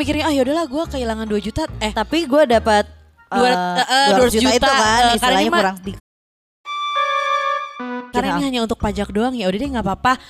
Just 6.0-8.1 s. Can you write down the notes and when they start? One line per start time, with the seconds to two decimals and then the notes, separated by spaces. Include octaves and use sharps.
6.66 D6
6.96 C#5 D5
7.80 B3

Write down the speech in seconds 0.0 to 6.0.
mikirnya ah yaudahlah gue kehilangan 2 juta eh Tapi gue dapat dua 200 ratus juta, itu kan, eh, karena ini kurang sedikit.